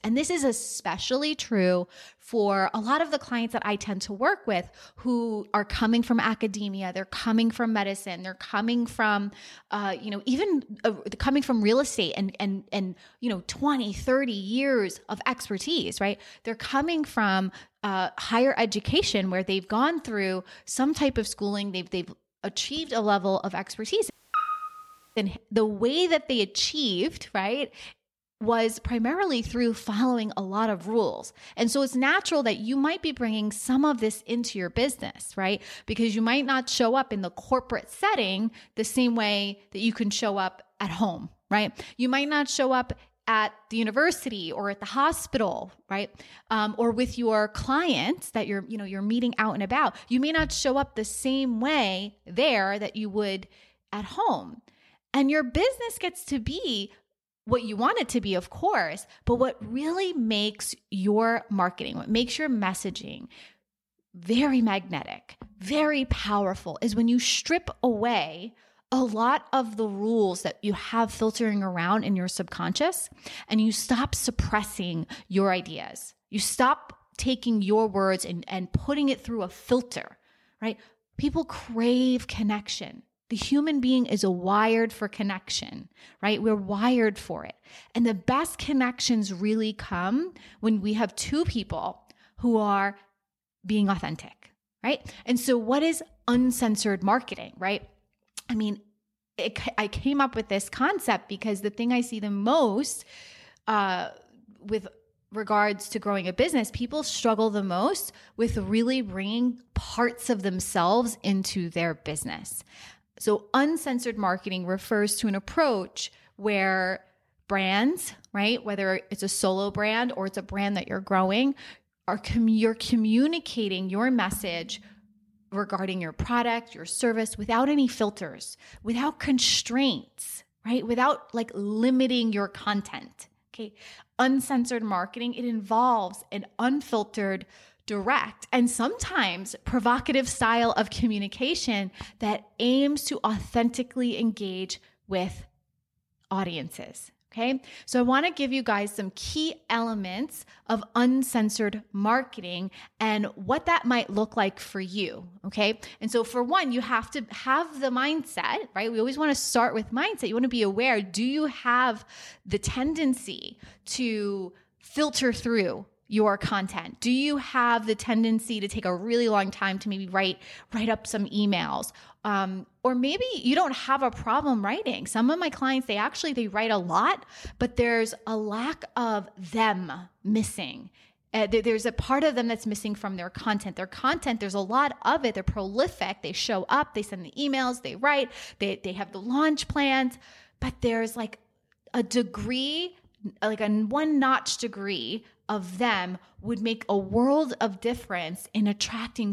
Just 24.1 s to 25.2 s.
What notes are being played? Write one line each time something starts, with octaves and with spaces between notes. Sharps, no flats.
D#6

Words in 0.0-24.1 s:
And this is especially true for a lot of the clients that I tend to work with who are coming from academia, they're coming from medicine, they're coming from, uh, you know, even uh, coming from real estate and, and, and, you know, 20, 30 years of expertise, right? They're coming from uh, higher education where they've gone through some type of schooling, they've, they've achieved a level of expertise.